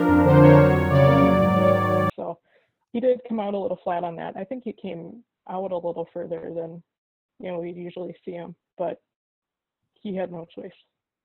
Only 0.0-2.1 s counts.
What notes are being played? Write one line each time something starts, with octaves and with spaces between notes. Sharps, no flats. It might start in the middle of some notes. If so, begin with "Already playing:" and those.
Already playing: F3 D4 A#4
F2
D3 C5
F2 C#5
F#3
F2
C#3 D5
A#3
F#3
G#2
D#3 C#5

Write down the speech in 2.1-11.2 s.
So he did come out a little flat on that. I think he came out a little further than you know we usually see him, but he had no choice.